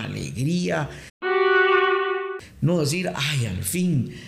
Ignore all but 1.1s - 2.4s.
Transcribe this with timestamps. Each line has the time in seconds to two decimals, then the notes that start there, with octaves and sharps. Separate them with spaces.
1.23 F#4 G4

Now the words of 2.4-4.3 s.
no decir, ay, al fin